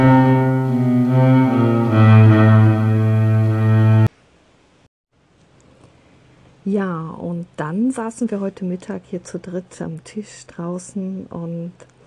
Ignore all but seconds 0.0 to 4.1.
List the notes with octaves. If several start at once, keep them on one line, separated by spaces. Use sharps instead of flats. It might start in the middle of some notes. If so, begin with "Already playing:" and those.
Already playing: C3
B2
C3
A#2
A2
A2
A2
A2